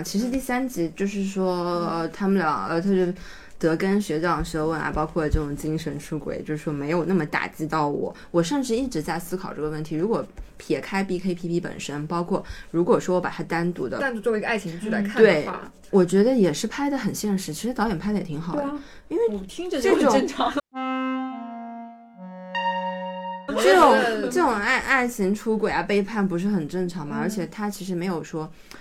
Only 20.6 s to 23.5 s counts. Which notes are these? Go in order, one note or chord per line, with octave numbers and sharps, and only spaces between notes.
C4
A#3
F#3
A#5